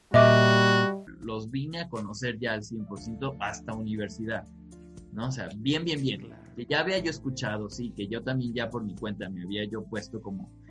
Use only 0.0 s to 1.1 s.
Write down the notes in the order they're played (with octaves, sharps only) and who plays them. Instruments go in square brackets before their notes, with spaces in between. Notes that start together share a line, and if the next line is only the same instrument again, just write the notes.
[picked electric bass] A#2 [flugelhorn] G3 [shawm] F#4 [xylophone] D#5 E5 D6